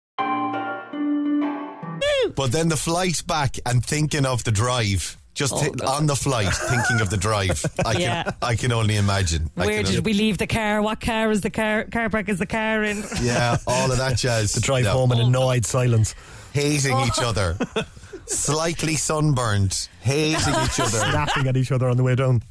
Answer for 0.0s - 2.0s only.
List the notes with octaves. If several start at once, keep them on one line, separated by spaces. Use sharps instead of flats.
A#2 D4 G4 G#4 G5 C6
F#4 A#4 D5 D#5
D4
D4
E4 F#4 G4 G#5 A5
E3